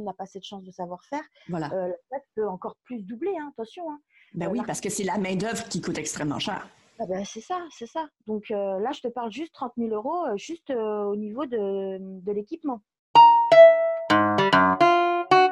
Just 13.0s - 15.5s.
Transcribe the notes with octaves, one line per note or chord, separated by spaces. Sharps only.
A#5
E5
G#2
G3
F#2
F4
F#4